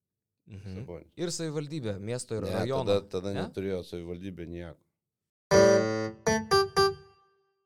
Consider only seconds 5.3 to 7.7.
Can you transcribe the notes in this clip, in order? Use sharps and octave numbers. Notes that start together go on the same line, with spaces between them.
A2 G3
A3
G4
G4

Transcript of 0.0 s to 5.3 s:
Mhm. Sabonis. Ir savivaldybė, miesto ir Ne, rajono. tada, tada Ne? neturėjo savivaldybė nieko.